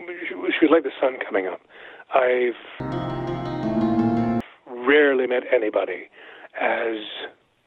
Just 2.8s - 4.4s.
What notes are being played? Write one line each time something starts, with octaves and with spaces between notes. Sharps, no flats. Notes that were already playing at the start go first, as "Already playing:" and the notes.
Already playing: C2 C3 A#3 D#4
F3
C4
F3
D#4
A2 A3
A#2
A2 F4
A#2 A4
C4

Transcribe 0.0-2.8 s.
she was like the sun coming up. I've